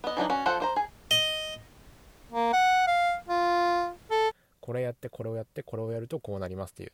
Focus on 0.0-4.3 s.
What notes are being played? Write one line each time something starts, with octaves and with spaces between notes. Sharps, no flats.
B3 D#5
E3 F#3 D4 D#4
C#4 F#4
F3 A4 C5 F#5
D4 C5 A#5
G#4
D#5
A#3
F#5
F5
F4
A4